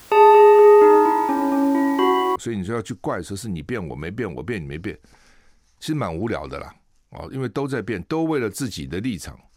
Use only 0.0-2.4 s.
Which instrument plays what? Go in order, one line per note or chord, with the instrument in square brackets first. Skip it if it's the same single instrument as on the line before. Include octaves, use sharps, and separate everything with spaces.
[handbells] G#4 A5
G#4
G#4
D#4
E4
C#4
C#4
E4
F#4 B5